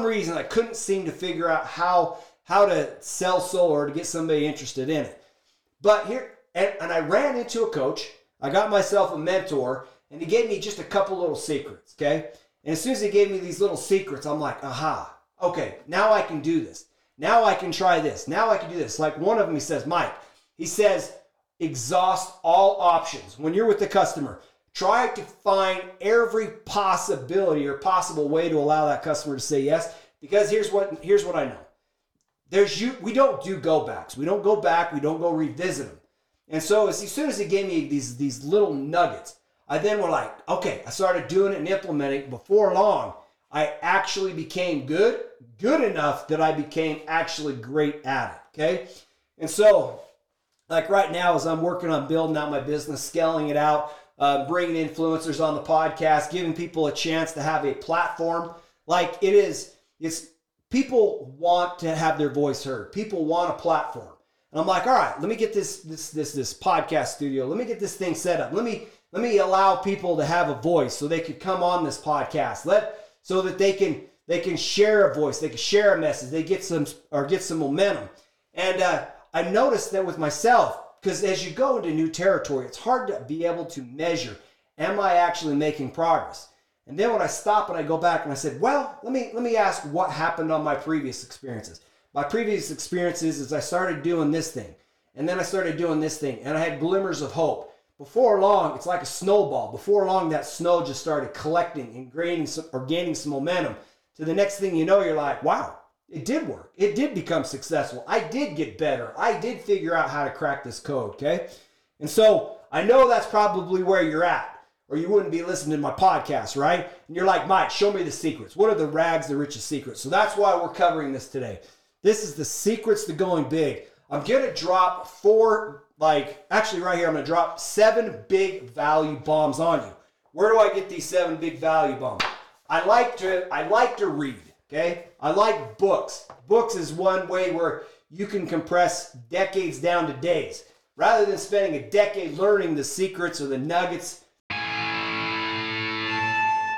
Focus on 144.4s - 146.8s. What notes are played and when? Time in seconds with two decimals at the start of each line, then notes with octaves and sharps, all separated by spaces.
144.51 A2 G#5
146.07 A5